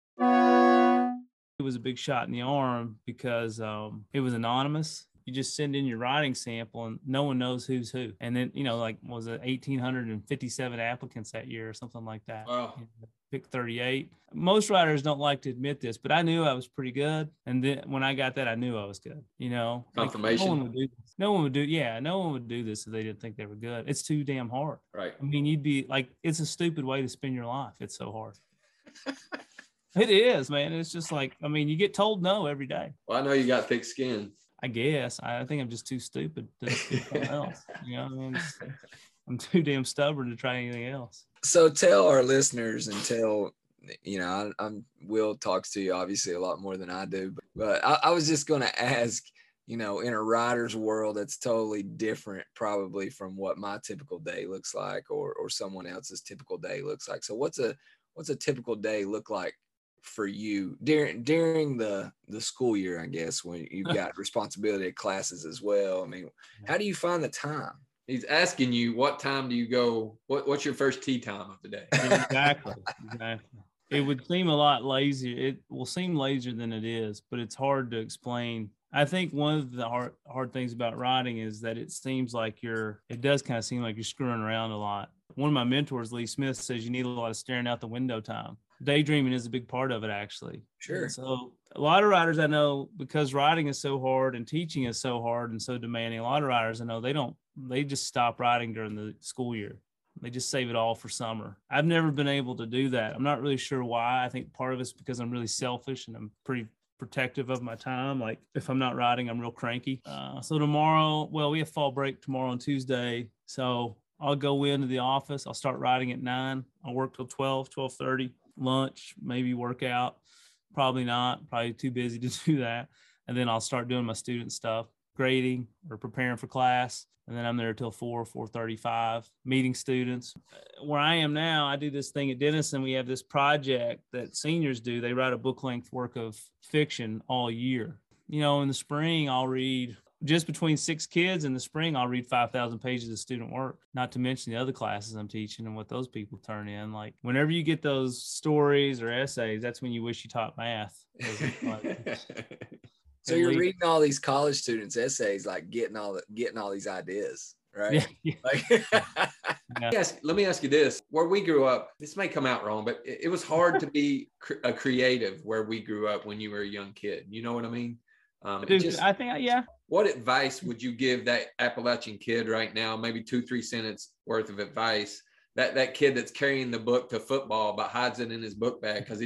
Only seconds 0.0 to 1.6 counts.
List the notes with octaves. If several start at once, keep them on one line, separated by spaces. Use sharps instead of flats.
B3 F4 B4 C#5